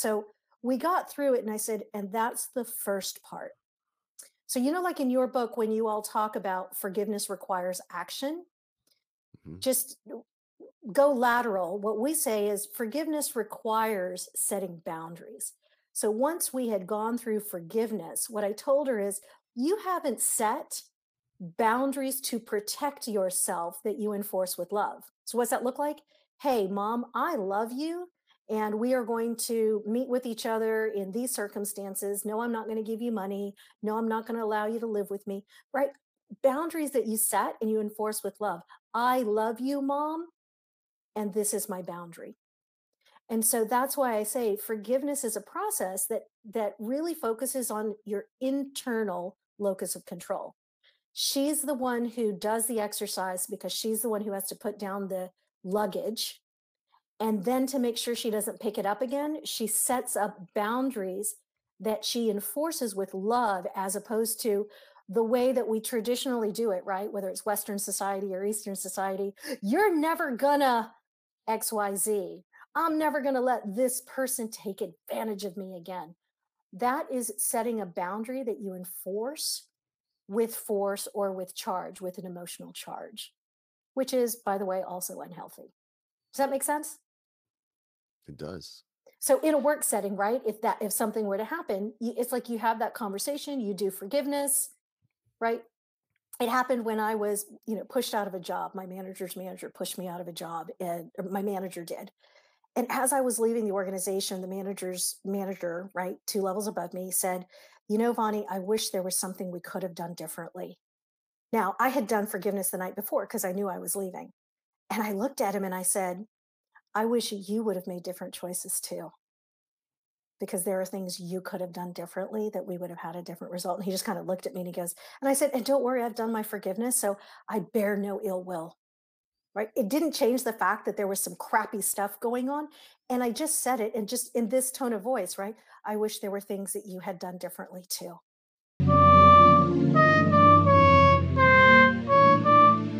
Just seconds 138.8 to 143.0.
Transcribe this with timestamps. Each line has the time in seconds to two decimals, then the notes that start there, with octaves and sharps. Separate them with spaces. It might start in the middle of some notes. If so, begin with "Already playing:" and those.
Already playing: F2 C#3 F#3 B3
138.89 D5
139.24 D3 F3 A#3 C#4 F4
139.95 G2 E3 A3 D4 D#5
140.31 D5
140.67 F2 C3 E3 C#5
141.38 A#2 G3 A#3 C5
142.09 A2 E3 A3 D4 C#5
142.45 D5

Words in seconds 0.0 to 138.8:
So we got through it. And I said, and that's the first part so, you know, like in your book, when you all talk about forgiveness requires action, hmm just go lateral. What we say is forgiveness requires setting boundaries. So, once we had gone through forgiveness, what I told her is, you haven't set boundaries to protect yourself that you enforce with love. So, what's that look like? Hey, mom, I love you and we are going to meet with each other in these circumstances. No, I'm not going to give you money. No, I'm not going to allow you to live with me, right? Boundaries that you set and you enforce with love. I love you, mom, and this is my boundary. And so that's why I say forgiveness is a process that that really focuses on your internal locus of control. She's the one who does the exercise because she's the one who has to put down the luggage and then to make sure she doesn't pick it up again, she sets up boundaries that she enforces with love as opposed to the way that we traditionally do it, right? Whether it's Western society or Eastern society, you're never gonna XYZ. I'm never gonna let this person take advantage of me again. That is setting a boundary that you enforce with force or with charge, with an emotional charge, which is, by the way, also unhealthy. Does that make sense? It does. So in a work setting, right? If that if something were to happen, it's like you have that conversation, you do forgiveness, right? It happened when I was, you know, pushed out of a job. My manager's manager pushed me out of a job, and my manager did. And as I was leaving the organization, the manager's manager, right, two levels above me, said, "You know, Vani, I wish there was something we could have done differently." Now, I had done forgiveness the night before because I knew I was leaving, and I looked at him and I said, I wish you would have made different choices too, because there are things you could have done differently that we would have had a different result. And he just kind of looked at me and he goes, and I said, and don't worry, I've done my forgiveness. So I bear no ill will. Right. It didn't change the fact that there was some crappy stuff going on. And I just said it and just in this tone of voice, right? I wish there were things that you had done differently too.